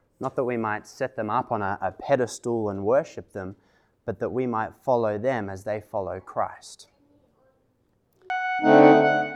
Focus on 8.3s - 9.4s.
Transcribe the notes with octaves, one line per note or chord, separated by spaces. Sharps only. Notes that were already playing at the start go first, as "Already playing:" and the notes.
Already playing: F#5
D3 A3 C4 D#4 F#5
F#5
F#5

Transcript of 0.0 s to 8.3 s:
Not that we might set them up on a, a pedestal and worship them, but that we might follow them as they follow Christ.